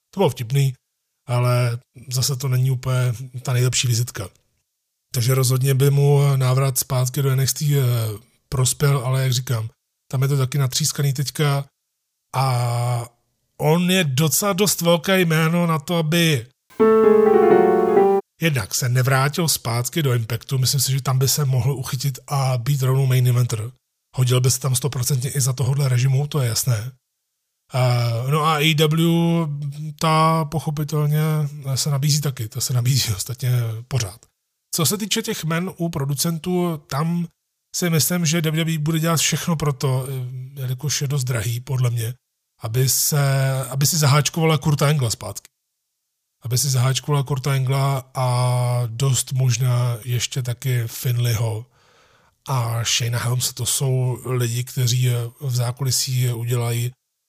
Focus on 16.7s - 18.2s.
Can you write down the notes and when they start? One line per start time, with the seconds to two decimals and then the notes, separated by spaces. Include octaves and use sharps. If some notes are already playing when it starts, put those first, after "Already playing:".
16.80 A3 A4
17.03 G#3 G#4
17.26 G4
17.34 F#4
17.42 F4
17.50 F#3 F#4
17.88 G#4
17.96 G3 G4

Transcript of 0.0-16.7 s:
To bylo vtipný, ale zase to není úplně ta nejlepší vizitka. Takže rozhodně by mu návrat zpátky do NXT eh, prospěl, ale jak říkám, tam je to taky natřískaný teďka a on je docela dost velké jméno na to, aby